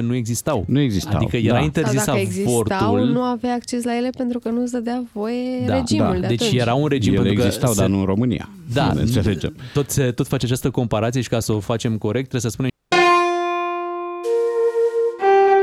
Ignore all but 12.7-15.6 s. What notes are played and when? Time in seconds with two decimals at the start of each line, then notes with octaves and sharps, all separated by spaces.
12.92 F4
14.24 A#4
15.20 G4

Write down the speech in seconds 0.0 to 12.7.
nu existau. Nu existau. Adică era da. interzis Sau dacă existau, avortul. nu avea acces la ele pentru că nu se dădea voie Da, regimul da. de Deci atunci. era un regim Ele pentru că existau, se- dar nu în România. Da, Ne înțelegem. tot, se, tot face această comparație și ca să o facem corect trebuie să spunem